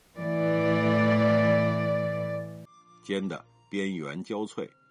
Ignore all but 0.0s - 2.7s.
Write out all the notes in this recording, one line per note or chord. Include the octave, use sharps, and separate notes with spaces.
A2 E3 D5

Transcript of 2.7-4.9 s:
煎的边缘焦脆，